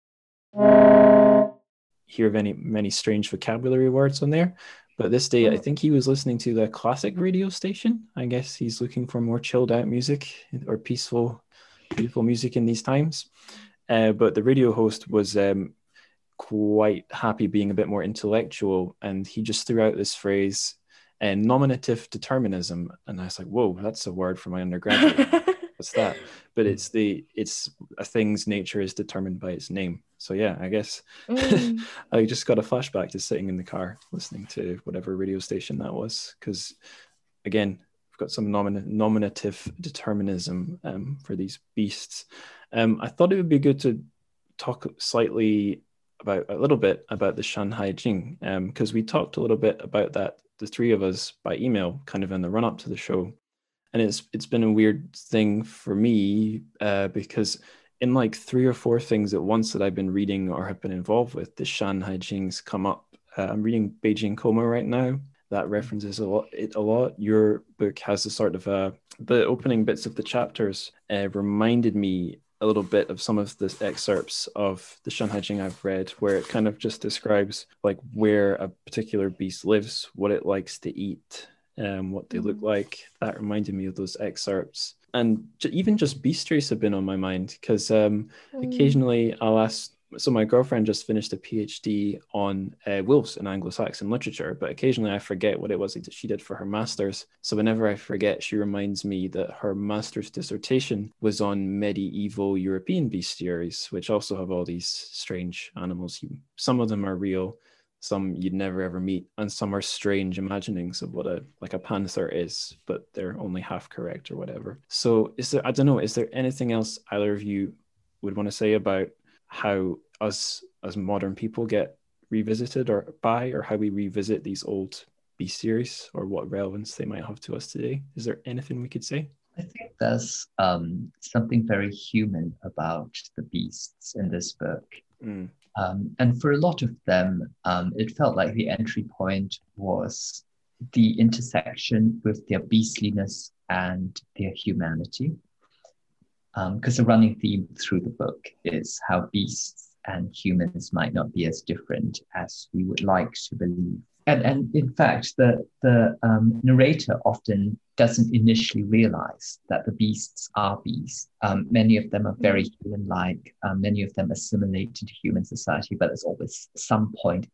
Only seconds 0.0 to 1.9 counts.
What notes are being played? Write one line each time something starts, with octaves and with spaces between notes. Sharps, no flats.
C3 G#3